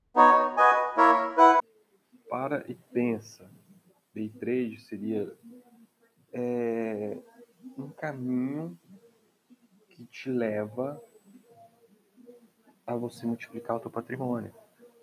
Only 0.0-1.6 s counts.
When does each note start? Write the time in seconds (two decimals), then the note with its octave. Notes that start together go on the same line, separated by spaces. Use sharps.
0.16 B3 D#4 F#4 C#5
0.57 F#4 B4 D#5 G#5
0.97 A#3 E4 A#4 C#5 E5
1.37 E4 B4 F#5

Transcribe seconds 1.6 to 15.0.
para e pensa, day trade seria é, um caminho que te leva a você multiplicar o teu patrimônio.